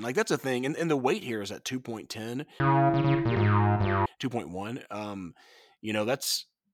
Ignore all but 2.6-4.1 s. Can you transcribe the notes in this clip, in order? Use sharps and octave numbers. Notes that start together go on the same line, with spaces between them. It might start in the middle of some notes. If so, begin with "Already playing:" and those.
Already playing: C#3 E4
C#3
C#3
A#2
G4
G#2 F4
G2